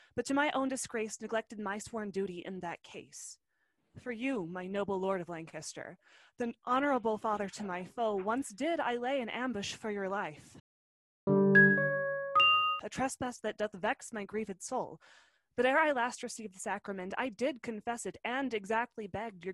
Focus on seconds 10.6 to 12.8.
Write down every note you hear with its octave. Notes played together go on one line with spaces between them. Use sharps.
D3 G3
G#6
C#5
D#6 F7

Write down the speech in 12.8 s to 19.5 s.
a trespass that doth vex my grieved soul. But ere I last received the sacrament, I did confess it, and exactly begged your